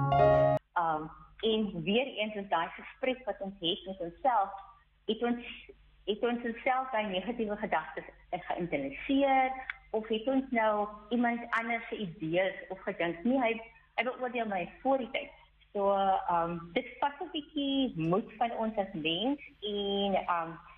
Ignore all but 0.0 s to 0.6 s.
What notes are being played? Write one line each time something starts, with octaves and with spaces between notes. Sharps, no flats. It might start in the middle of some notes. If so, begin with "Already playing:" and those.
Already playing: C#3 C#4
F5
G#4 D#5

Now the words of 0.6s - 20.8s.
um en weer eens is daai gesprek wat ons het met onsself, het ons het ons self daai negatiewe gedagtes geïnternaliseer of het ons nou iemand anders se idees of gedink nie hy hy wil oordeel my voor die tyd. So um, dit vat 'n bietjie moed van ons as mens en um,